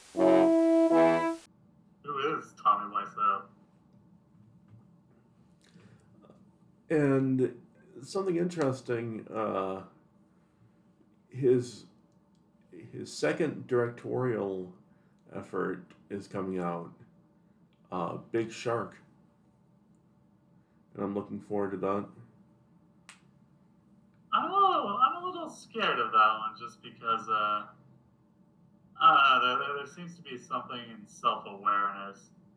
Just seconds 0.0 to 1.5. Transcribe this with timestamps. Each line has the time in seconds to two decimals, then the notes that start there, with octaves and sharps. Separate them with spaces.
0.16 F#2 C#3 F#3 E4
0.90 E2 E3 E4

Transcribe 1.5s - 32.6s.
Who is Tommy Wiseau? And something interesting, uh, his his second directorial effort is coming out, uh, Big Shark and I'm looking forward to that. I'm a little, I'm a little scared of that one just because uh, uh, there, there seems to be something in self awareness